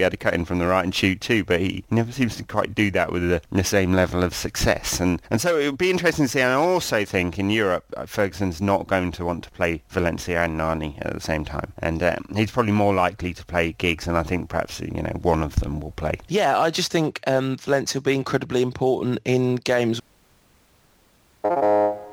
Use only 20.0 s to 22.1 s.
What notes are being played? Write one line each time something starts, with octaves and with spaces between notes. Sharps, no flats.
G#2
F3
C#3
G#2